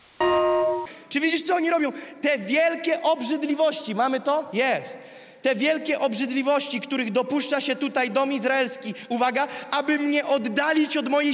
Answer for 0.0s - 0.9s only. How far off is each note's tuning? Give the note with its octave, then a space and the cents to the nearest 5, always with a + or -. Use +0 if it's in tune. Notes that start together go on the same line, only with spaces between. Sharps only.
F4 +35 D#5 +0 A#5 +15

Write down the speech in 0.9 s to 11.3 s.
Czy widzisz, co oni robią? Te wielkie obrzydliwości, mamy to? Jest. Te wielkie obrzydliwości, których dopuszcza się tutaj dom izraelski, uwaga, aby mnie oddalić od mojej